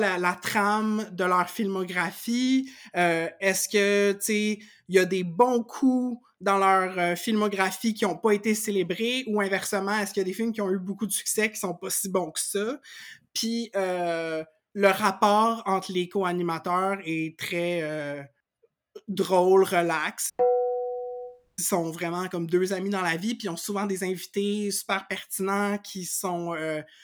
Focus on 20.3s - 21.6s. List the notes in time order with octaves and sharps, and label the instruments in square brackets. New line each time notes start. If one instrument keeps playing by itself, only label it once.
[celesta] B4 F#5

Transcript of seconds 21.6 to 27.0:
Ils sont vraiment comme deux amis dans la vie, puis ils ont souvent des invités super pertinents qui sont euh,